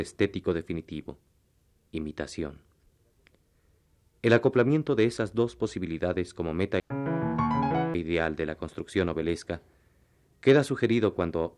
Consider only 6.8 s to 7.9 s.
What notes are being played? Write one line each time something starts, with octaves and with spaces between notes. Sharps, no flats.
C#3
E3
D#2
D#2 C#6
B5
C#3
G#5
E3 F#5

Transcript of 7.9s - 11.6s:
ideal de la construcción novelesca queda sugerido cuando,